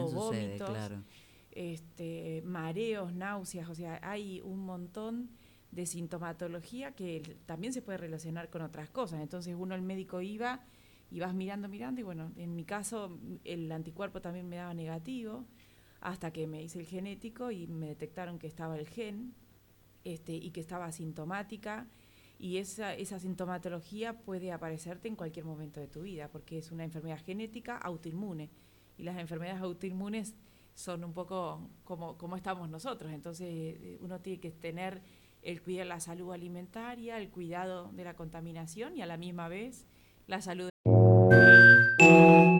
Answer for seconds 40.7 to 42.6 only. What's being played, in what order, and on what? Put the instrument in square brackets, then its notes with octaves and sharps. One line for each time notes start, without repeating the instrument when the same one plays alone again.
[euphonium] F#2 [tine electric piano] A2
[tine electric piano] A#2 C#5 [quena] G6
[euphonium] E3 [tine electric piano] F3 F#4 [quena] G#5 [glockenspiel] E7